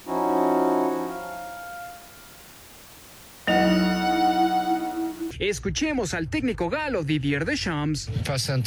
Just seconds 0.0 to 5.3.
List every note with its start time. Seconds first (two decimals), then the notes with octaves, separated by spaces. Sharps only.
0.07 F3 C#4 D#4 E4 F#4
1.08 F5
3.47 B1 F#3 E4 D#5 F#5 F7